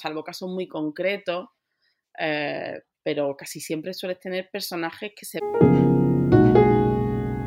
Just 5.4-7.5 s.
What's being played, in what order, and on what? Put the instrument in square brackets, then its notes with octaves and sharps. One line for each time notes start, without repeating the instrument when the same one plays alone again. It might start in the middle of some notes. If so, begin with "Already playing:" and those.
Already playing: [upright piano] G#4
A#4
[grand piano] F#1 F#2 F3 B3 F4 [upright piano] G#4
[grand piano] B1 A#2 G#3 D#4 [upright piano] F#4
[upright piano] G#4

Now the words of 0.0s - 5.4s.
salvo casos muy concretos, eh, pero casi siempre sueles tener personajes que se